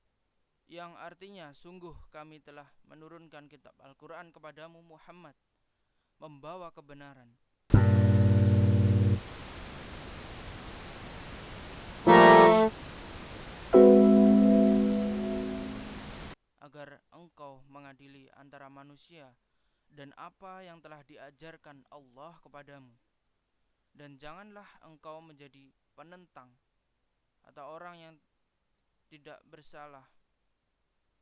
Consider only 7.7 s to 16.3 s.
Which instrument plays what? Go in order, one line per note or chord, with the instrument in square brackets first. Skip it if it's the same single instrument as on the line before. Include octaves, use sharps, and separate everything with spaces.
[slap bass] G2 A#2
[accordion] A#2 G3 A#3 [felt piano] F3 [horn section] A3 [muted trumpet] A#5
[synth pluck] G#3 C4 F#4 B4 E5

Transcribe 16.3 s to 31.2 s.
agar engkau mengadili antara manusia dan apa yang telah diajarkan Allah kepadamu. Dan janganlah engkau menjadi penentang atau orang yang tidak bersalah